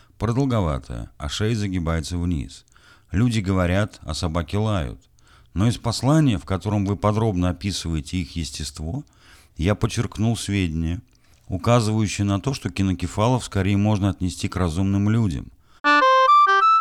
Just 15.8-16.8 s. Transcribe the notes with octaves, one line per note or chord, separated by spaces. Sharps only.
D4
C5
D6
G4
E6